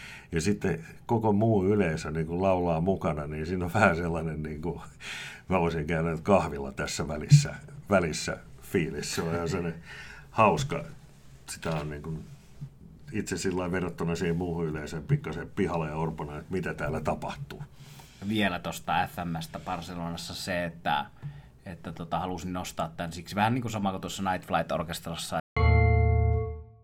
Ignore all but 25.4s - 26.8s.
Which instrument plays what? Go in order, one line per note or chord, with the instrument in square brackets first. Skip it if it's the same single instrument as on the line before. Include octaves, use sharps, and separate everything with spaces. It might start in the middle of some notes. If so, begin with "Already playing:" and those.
[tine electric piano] D#2 A2 A4 F5 C#6 C7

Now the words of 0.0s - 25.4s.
ja sitten koko muu yleisö niin kuin laulaa mukana, niin siinä on vähän sellainen, niin kuin, mä voisin käydä kahvilla tässä välissä, välissä fiilis. Se on ihan sellainen hauska. Sitä on niin kuin, itse sillä verrattuna siihen muuhun yleisöön pikkasen pihalla ja orpona, että mitä täällä tapahtuu. Vielä tuosta FMstä Barcelonassa se, että että tota, halusin nostaa tämän siksi vähän niin kuin sama kuin tuossa Night Flight Orkestrassa,